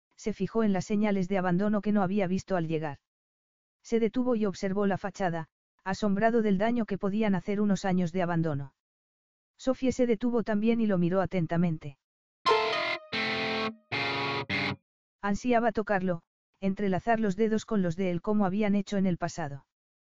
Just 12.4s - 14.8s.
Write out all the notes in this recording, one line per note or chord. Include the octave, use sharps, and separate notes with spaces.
F4 A4 A#4 E5 C6
D#5
A3 C4
A#2 C#3
G2 C#3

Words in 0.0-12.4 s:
se fijó en las señales de abandono que no había visto al llegar. Se detuvo y observó la fachada, asombrado del daño que podían hacer unos años de abandono. Sofía se detuvo también y lo miró atentamente.